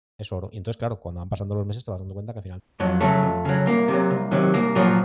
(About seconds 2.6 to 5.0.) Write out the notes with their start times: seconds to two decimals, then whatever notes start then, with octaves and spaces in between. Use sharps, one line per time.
2.80 F2 F#3
3.01 C#3 F#3 A3
3.23 F2
3.45 C#3 F#3
3.66 C2 A#3
3.88 C3 D#3
3.93 F#3
4.11 C2
4.31 C3 D#3 F#3
4.54 C2 A#3
4.75 A#2 F3 F#3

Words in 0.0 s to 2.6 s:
es oro. Y entonces, claro, cuando van pasando los meses te vas dando cuenta que al final